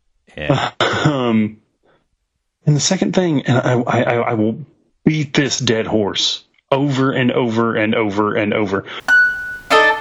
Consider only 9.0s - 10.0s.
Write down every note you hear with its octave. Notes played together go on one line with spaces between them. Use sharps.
F#6
D4 D#4 A4 D#5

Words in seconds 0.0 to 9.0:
Yeah. Um, and the second thing, and I, I, I will beat this dead horse over and over and over and over.